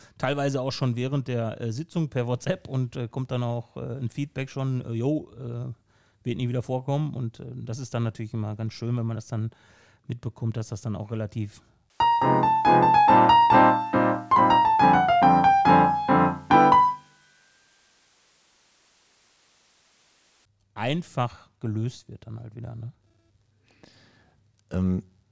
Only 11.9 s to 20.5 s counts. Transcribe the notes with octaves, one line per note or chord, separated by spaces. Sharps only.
A#5
C3 F3 G#3 B3 D#4 A#5
A5
C3 F3 G#3 B3 D#4 G#5
A5
G#5
A#2 G3 C4 D#4 A5
A#5
A#2 G3 C4 D#4 A5
A#2 G3 C4 D#4
C6
A#2 G3 C4 D#4 B5
A#5
A5
F2 D3 G3 C4 G#5
F#5
F5
F2 D3 G3 C4 G5
G5
F2 D3 G3 C4 G#5
F2 D3 G3 C4
D3 G3 B3 E4 G5
B5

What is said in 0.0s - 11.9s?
teilweise auch schon während der äh, Sitzung per WhatsApp und äh, kommt dann auch äh, ein Feedback schon, äh, jo, äh, wird nie wieder vorkommen und äh, das ist dann natürlich immer ganz schön, wenn man das dann mitbekommt, dass das dann auch relativ